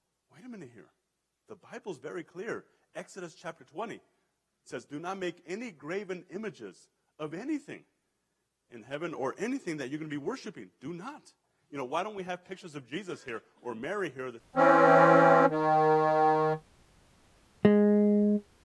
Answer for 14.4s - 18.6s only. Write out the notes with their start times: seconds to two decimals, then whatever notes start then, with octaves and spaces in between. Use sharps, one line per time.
14.56 E3 C4 C#4
15.49 D#3
17.65 G#3